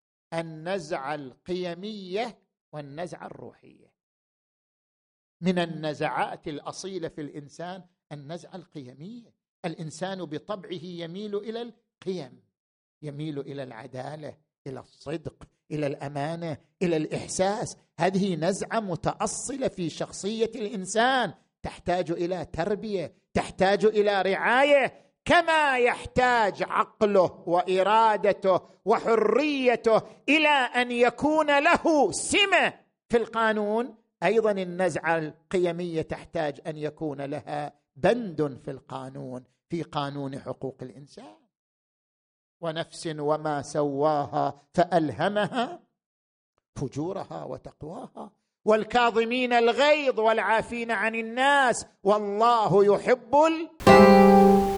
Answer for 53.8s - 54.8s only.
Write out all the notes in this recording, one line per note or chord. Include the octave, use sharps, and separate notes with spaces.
G3 G#3 G4 C5 E5